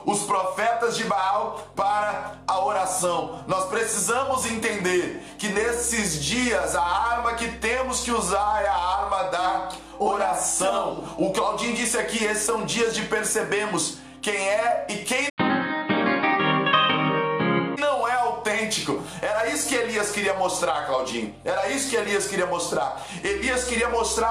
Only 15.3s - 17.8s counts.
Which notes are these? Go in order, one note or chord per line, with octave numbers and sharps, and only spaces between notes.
F3 G#3 C4 D#4
C#4
D#4
G3 A#3 C#4 D#4
C#4 F4
D#4 G4
D#3 G3 C4 A#4 C#5
C#5
C5 D#5
D#3 G3 C4 A#4 C#5
C#3 F3 G#3 C#4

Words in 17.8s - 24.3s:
não é autêntico. Era isso que Elias queria mostrar, Claudinho. Era isso que Elias queria mostrar. Elias queria mostrar a